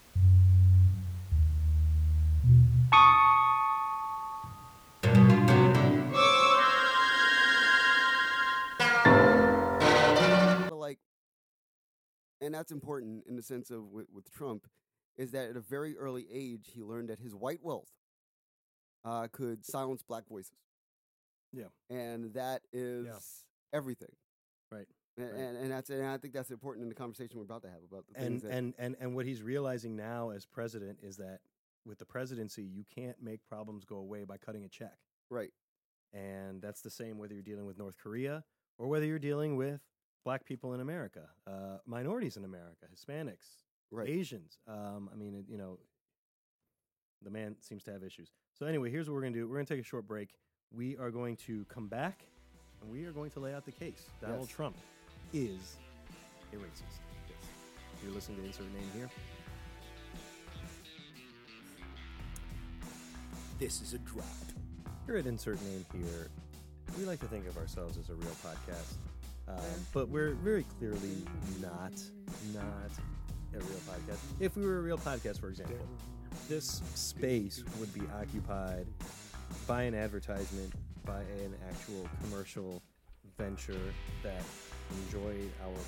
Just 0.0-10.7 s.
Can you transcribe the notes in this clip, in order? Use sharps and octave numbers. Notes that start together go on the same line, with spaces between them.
F#2
D#2
B2
A5 C#6 D#6
G2 A#2
B2
F4
C3 F#3 B3
D3 E4
C5 C#5 C#6 D6 E6
C6 F6 G6 G#6 A#6
A#3
F1 A6
A2 D3
F3 D5